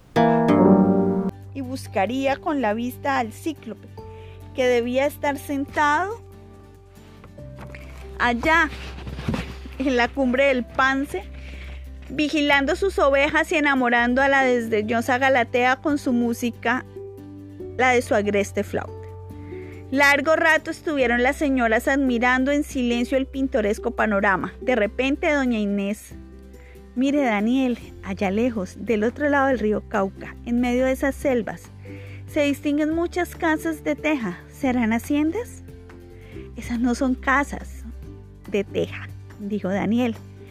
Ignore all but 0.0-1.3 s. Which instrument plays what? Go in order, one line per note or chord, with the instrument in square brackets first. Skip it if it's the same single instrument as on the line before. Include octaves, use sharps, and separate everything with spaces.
[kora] E3 [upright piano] A#3
[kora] G2
[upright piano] F#3
G3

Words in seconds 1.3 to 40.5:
y buscaría con la vista al cíclope, que debía estar sentado allá en la cumbre del Pance, vigilando sus ovejas y enamorando a la desdeñosa Galatea con su música, la de su agreste flauta. Largo rato estuvieron las señoras admirando en silencio el pintoresco panorama. De repente, doña Inés, mire Daniel, allá lejos, del otro lado del río Cauca, en medio de esas selvas, se distinguen muchas casas de teja. ¿Serán haciendas? Esas no son casas de teja, dijo Daniel,